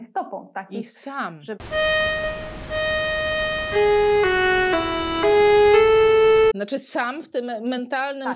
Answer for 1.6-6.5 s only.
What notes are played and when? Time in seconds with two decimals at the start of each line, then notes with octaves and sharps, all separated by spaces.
1.72 D#5
2.73 D#5
3.72 G#4
4.23 F#4
4.73 E4
5.23 G#4
5.74 A4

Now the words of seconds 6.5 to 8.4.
znaczy sam w tym mentalnym tak.